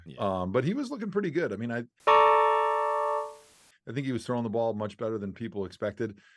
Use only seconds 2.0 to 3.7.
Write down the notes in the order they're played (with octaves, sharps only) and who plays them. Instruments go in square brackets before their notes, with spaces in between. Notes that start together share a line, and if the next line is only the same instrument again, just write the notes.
[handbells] A4 D5 A5 A#5 C#6 D6